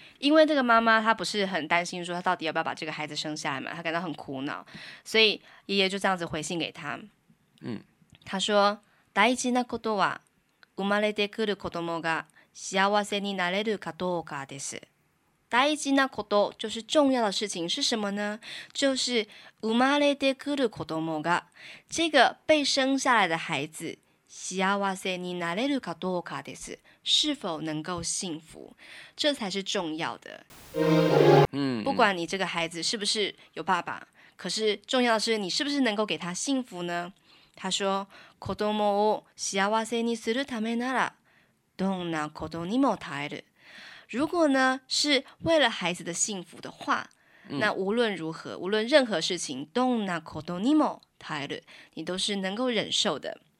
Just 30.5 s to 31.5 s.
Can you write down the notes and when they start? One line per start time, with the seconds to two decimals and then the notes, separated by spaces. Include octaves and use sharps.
30.72 E3 D#4 A#4 C5
31.05 D3 C#4 F4 G4 G#4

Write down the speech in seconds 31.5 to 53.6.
嗯，不管你这个孩子是不是有爸爸，可是重要的是你是不是能够给他幸福呢？他说：“子供を幸せにするためならどんなことにも耐える。”如果呢是为了孩子的幸福的话，嗯、那无论如何，无论任何事情，どんなことにも耐える，你都是能够忍受的。